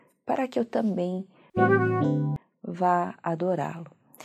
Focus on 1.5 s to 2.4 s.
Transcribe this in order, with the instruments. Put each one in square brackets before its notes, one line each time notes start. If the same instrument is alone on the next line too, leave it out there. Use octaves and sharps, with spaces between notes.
[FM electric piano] A2 E3 G3 C4 [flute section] F#4
[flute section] G4
F#4
[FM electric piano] D3 A3 C4 G4 B4